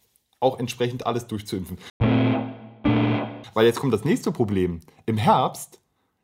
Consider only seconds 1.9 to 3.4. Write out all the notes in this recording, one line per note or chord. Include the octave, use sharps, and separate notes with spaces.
A#2 A3 C4
A#2 A3 D4